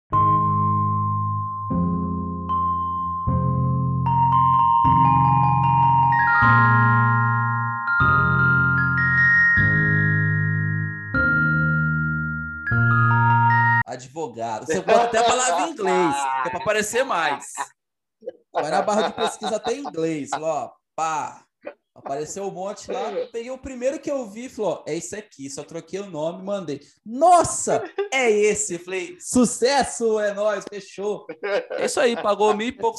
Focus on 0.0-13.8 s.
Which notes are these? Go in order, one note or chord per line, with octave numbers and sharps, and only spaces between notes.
G#2 D#3 G#3 C6
F2 F3 G#3 C4
C6
F2 C3 G#3 C4
A#5
C6
C6
A#5
F2 C3 D#3 A#5
G#5
G#5
G#5
A#5
A#5
G#5
A#6
G#6
F6
D#6
A#2 G#3 C4 C6
F6
F2 C3 F3 G#3 D#6
F6
G#6
A#6
A#6
A#6
G#2 D#3 G#3 C4 G#6
D#2 D#3 C4 F6
G#6
A#2 A#3 F6
D#6
A#5
A#5
A#6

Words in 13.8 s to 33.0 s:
Advogado. Você pode até falar em inglês, que é para aparecer mais. Vai na barra de pesquisa até em inglês. Ó, pá. Apareceu um monte lá. Peguei o primeiro que eu vi falou: é esse aqui. Só troquei o nome e mandei. Nossa, é esse. Falei: sucesso, é nóis, fechou. É isso aí, pagou mil e pouco.